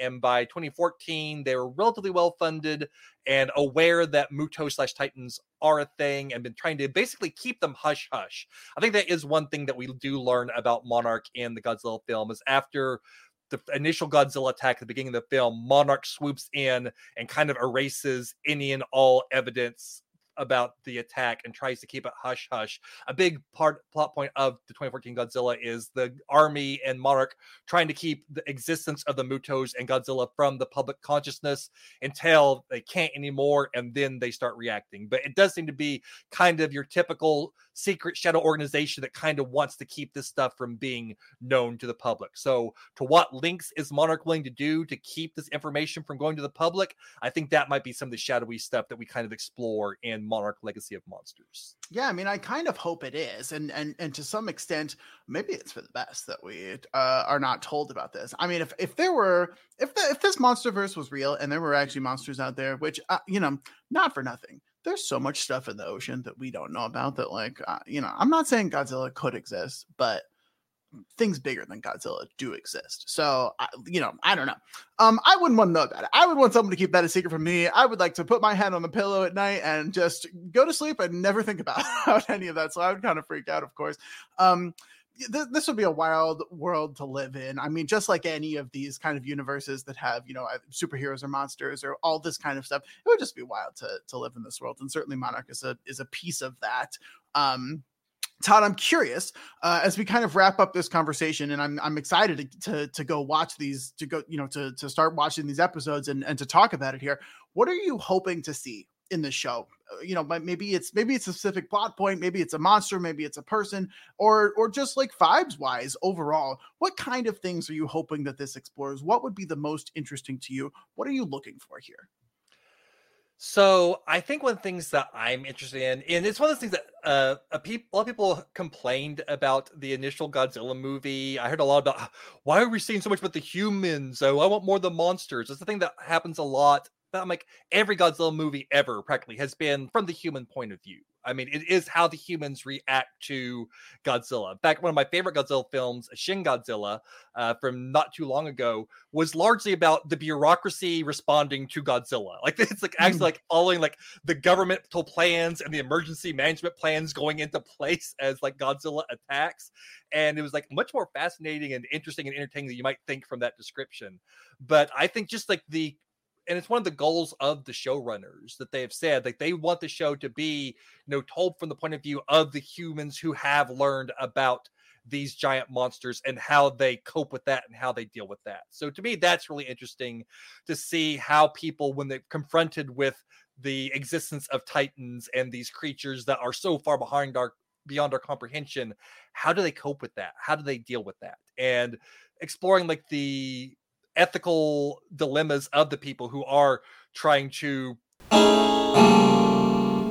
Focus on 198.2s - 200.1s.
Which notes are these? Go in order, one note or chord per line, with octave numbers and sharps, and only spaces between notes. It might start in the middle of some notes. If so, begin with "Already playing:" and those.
A3 C#4 D#4 E4 G#4
C#3 F3 G3 A3 A#3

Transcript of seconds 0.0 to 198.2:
And by 2014, they were relatively well funded and aware that Muto slash Titans are a thing and been trying to basically keep them hush hush. I think that is one thing that we do learn about Monarch in the Godzilla film is after the initial Godzilla attack at the beginning of the film, Monarch swoops in and kind of erases any and all evidence about the attack and tries to keep it hush hush. A big part plot point of the 2014 Godzilla is the army and Monarch trying to keep the existence of the Mutos and Godzilla from the public consciousness until they can't anymore, and then they start reacting. But it does seem to be kind of your typical secret shadow organization that kind of wants to keep this stuff from being known to the public. So, to what links is Monarch willing to do to keep this information from going to the public? I think that might be some of the shadowy stuff that we kind of explore in Monarch Legacy of Monsters. Yeah, I mean, I kind of hope it is, and and and to some extent, maybe it's for the best that we uh, are not told about this. I mean, if if there were if the, if this MonsterVerse was real and there were actually monsters out there, which uh, you know, not for nothing, there's so much stuff in the ocean that we don't know about. That like, uh, you know, I'm not saying Godzilla could exist, but things bigger than Godzilla do exist. So, I, you know, I don't know. Um, I wouldn't want to know about it. I would want someone to keep that a secret from me. I would like to put my head on the pillow at night and just go to sleep and never think about, about any of that. So I would kind of freak out, of course. Um, th- this would be a wild world to live in. I mean, just like any of these kind of universes that have, you know, superheroes or monsters or all this kind of stuff, it would just be wild to to live in this world. And certainly Monarch is a is a piece of that. Um, Todd, I'm curious uh, as we kind of wrap up this conversation, and I'm I'm excited to, to, to go watch these to go you know to to start watching these episodes and and to talk about it here. What are you hoping to see in the show? Uh, you know, maybe it's maybe it's a specific plot point, maybe it's a monster, maybe it's a person, or or just like vibes wise overall. What kind of things are you hoping that this explores? What would be the most interesting to you? What are you looking for here? So I think one of the things that I'm interested in, and it's one of those things that uh, a, a lot of people complained about the initial Godzilla movie. I heard a lot about why are we seeing so much about the humans? Oh, I want more of the monsters. It's the thing that happens a lot. I'm like every Godzilla movie ever practically has been from the human point of view. I mean, it is how the humans react to Godzilla. In fact, one of my favorite Godzilla films, Shin Godzilla, uh, from not too long ago, was largely about the bureaucracy responding to Godzilla. Like it's like actually like following like the governmental plans and the emergency management plans going into place as like Godzilla attacks. And it was like much more fascinating and interesting and entertaining than you might think from that description. But I think just like the and it's one of the goals of the showrunners that they have said like they want the show to be you know told from the point of view of the humans who have learned about these giant monsters and how they cope with that and how they deal with that. So to me that's really interesting to see how people when they're confronted with the existence of titans and these creatures that are so far behind our beyond our comprehension how do they cope with that how do they deal with that and exploring like the ethical dilemmas of the people who are trying to